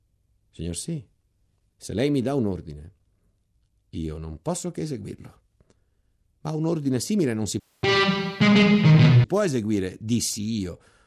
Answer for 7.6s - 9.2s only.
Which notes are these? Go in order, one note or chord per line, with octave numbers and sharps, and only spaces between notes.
G3
G#3
G#3
D#3
B2